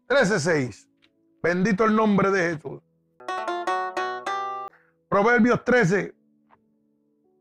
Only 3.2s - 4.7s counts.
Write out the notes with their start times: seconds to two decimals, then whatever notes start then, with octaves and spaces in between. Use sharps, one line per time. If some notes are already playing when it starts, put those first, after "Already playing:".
Already playing: B2
3.28 F#4
3.38 A3
3.48 F4
3.67 F#3 F#4
3.97 B2 F#4
4.26 B2 G4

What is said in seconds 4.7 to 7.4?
Proverbios 13.